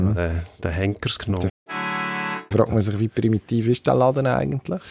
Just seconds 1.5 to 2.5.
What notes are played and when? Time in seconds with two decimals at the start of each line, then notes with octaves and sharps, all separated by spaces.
1.68 D3 F#3 A3 E4 G#4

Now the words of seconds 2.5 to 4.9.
Da fragt man sich, wie primitiv ist der Laden eigentlich?